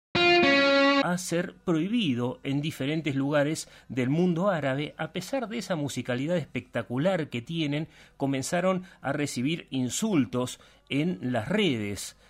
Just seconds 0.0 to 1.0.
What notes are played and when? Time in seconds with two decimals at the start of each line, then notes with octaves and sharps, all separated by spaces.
0.16 F4
0.43 C#4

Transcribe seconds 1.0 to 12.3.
a ser prohibido en diferentes lugares del mundo árabe. A pesar de esa musicalidad espectacular que tienen, comenzaron a recibir insultos en las redes.